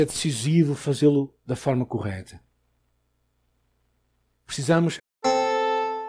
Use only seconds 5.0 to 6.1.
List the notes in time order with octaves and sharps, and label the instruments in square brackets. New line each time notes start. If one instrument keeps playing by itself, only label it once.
[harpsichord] C4 [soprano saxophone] A4